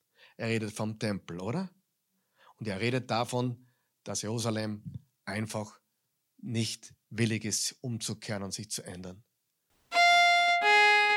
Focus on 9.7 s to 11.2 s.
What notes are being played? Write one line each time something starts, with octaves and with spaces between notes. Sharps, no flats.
F5
G#4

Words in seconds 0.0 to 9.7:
er redet vom Tempel, oder? Und er redet davon, dass Jerusalem einfach nicht willig ist, umzukehren und sich zu ändern.